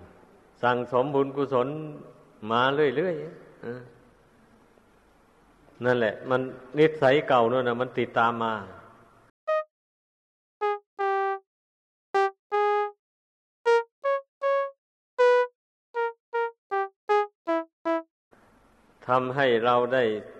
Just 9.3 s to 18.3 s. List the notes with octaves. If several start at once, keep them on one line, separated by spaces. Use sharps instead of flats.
D#5
G#4
G4
G4
G#4
A#4
C#5
C#5
B4
A#4
A#4
G4
G#4
E4
E4